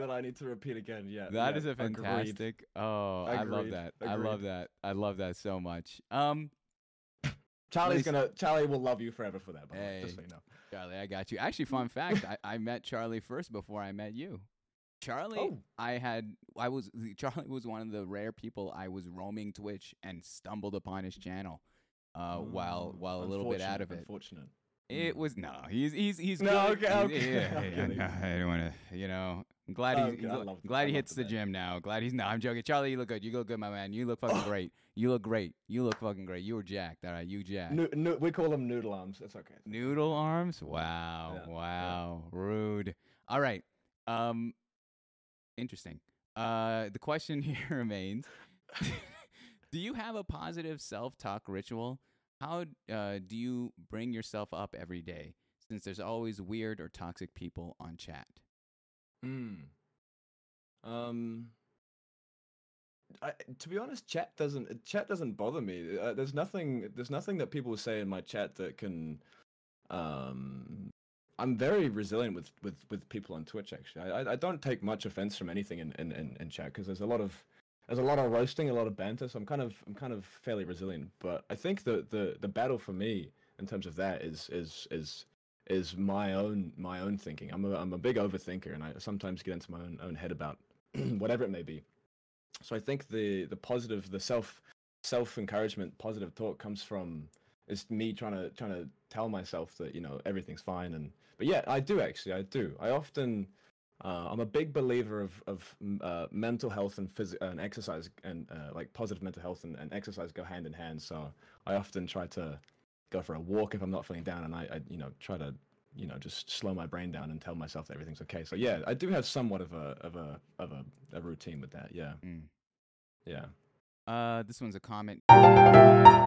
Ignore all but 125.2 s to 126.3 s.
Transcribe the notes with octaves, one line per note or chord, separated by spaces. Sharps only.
A#2 G3 G5 A#5
F5 A5
G5
F5
A#2 G3 E5 G5
A#5